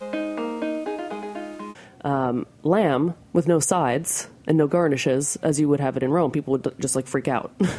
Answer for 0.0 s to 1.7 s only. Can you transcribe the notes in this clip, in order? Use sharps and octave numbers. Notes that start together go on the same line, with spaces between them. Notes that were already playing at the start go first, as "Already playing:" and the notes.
Already playing: G#3 C5
D#4
A#3
D#4
D#4 G#4
F4
G#3 G#4
G#4
D#4 F4
G#3